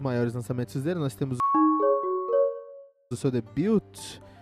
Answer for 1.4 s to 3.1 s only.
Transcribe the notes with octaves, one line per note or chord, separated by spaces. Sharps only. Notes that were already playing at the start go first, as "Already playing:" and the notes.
Already playing: C#6
D#4
G#4 C#5
F#4
A#4 C#5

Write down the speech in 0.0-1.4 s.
maiores lançamentos dele. Nós temos